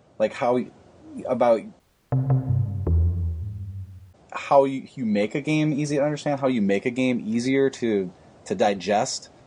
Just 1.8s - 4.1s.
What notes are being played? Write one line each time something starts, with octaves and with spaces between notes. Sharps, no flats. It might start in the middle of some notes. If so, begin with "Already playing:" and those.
C3
C3
G2
G#2
G2
F#2
E2
F2
E2
G#2
G2
F#2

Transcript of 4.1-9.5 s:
how you, you make a game easy to understand, how you make a game easier to to digest?